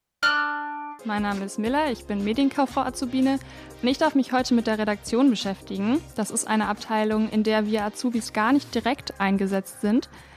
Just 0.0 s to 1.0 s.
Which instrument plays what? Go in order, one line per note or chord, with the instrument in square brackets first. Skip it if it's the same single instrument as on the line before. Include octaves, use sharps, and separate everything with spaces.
[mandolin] D4 D5 F6 F#6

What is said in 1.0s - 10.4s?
Mein Name ist Miller, ich bin Medienkauffrau Azubine und ich darf mich heute mit der Redaktion beschäftigen. Das ist eine Abteilung, in der wir Azubis gar nicht direkt eingesetzt sind,